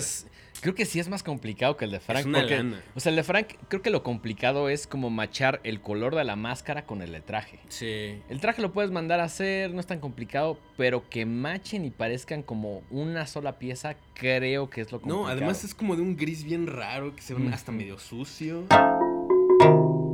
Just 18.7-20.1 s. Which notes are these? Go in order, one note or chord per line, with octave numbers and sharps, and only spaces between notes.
F3 A3 C#4 D#4
F4
F#4
F#4
C3 D#3 F4